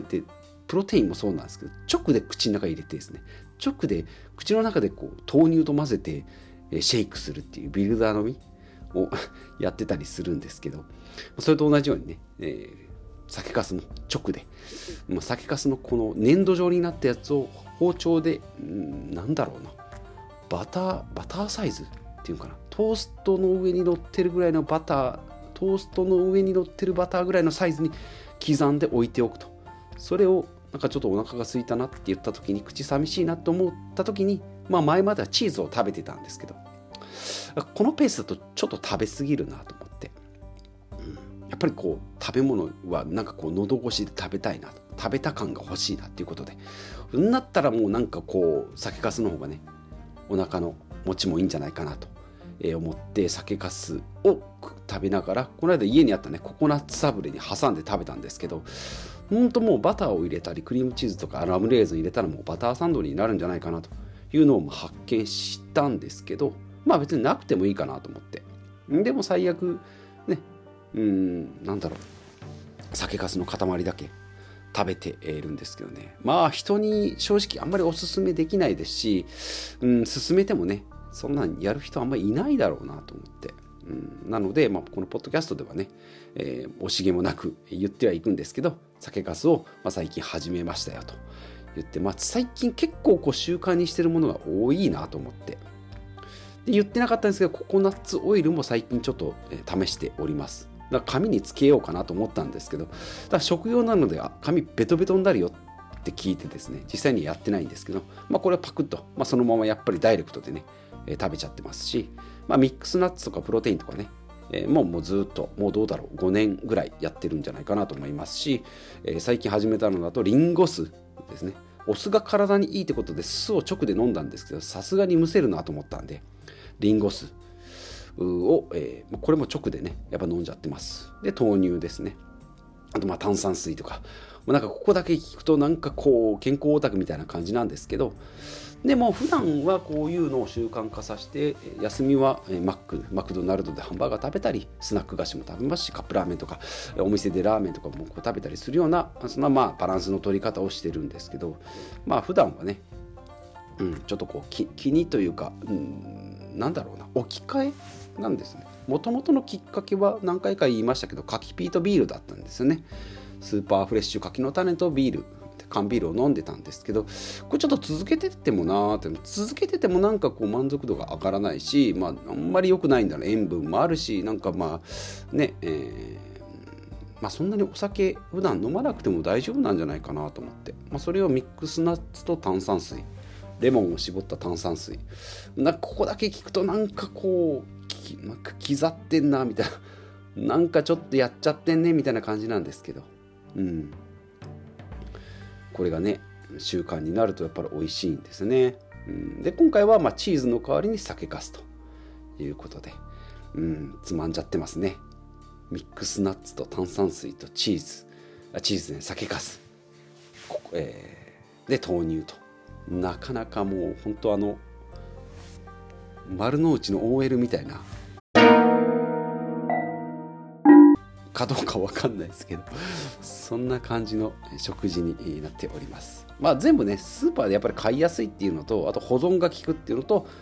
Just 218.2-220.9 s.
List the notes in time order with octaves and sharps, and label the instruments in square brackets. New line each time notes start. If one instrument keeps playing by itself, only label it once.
[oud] E3 A#3 [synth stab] B3 D#4 A#4
[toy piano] F5
D4 F4